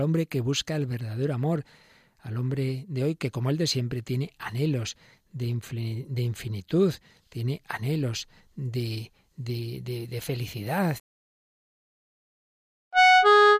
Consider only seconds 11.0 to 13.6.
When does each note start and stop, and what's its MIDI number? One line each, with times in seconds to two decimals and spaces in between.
12.95 13.19 78
13.25 13.53 68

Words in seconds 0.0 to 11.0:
hombre que busca el verdadero amor, al hombre de hoy que como el de siempre tiene anhelos de, infinitud, tiene anhelos de, de, felicidad,